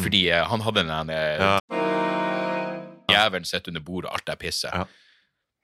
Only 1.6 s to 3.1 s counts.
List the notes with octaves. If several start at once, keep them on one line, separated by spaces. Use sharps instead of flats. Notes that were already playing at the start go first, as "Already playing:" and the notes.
D#3 F#3 A#3 C4 D#4 E4